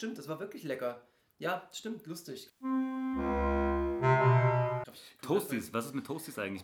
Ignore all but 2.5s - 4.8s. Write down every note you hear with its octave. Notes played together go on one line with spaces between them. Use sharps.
C4
C#2
C3
B2